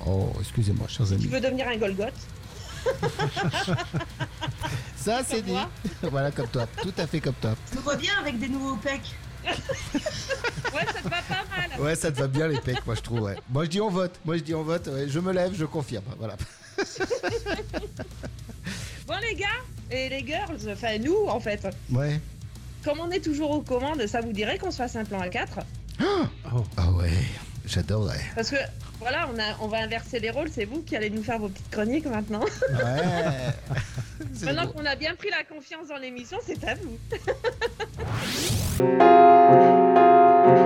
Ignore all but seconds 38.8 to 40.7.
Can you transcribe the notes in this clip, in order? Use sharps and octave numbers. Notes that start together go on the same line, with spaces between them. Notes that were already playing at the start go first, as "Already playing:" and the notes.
Already playing: C3 F#3
F4 G#4
C3 F#3
F4 G#4
C3 F#3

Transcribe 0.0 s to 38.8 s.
Oh, excusez-moi, chers tu amis. veux devenir un Golgoth Ça, c'est dit. moi. voilà, comme toi. Tout à fait comme toi. Je me vois bien avec des nouveaux pecs. Ouais, ça te va pas mal. Ouais, ça te va bien les pecs, moi je trouve. Ouais. Moi je dis on vote. Moi je dis on vote. ouais. Je me lève, je confirme. Voilà. Bon les gars et les girls, enfin nous en fait, Ouais. Comme on est toujours aux commandes, ça vous dirait qu'on se fasse un plan à 4 Ah ouais, j'adorerais. Parce que voilà, on, a, on va inverser les rôles, c'est vous qui allez nous faire vos petites chroniques maintenant. Ouais. Maintenant qu'on a bien pris la confiance dans l'émission, c'est à vous.